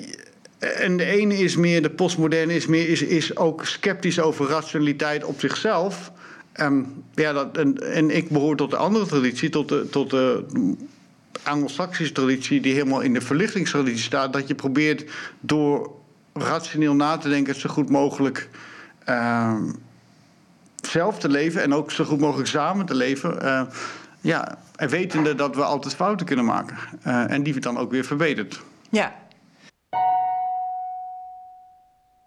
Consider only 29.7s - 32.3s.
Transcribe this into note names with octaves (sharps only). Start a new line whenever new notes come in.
F#5 A#5 B5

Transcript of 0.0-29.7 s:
en de ene is meer, de postmoderne is, meer, is, is ook sceptisch over rationaliteit op zichzelf. Um, ja, dat, en, en ik behoor tot de andere traditie, tot de, tot de Anglo-Saxische traditie, die helemaal in de verlichtingstraditie staat. Dat je probeert door rationeel na te denken, zo goed mogelijk. Um, zelf te leven en ook zo goed mogelijk samen te leven. Uh, ja, en wetende dat we altijd fouten kunnen maken. Uh, en die we dan ook weer verbeterd. Ja.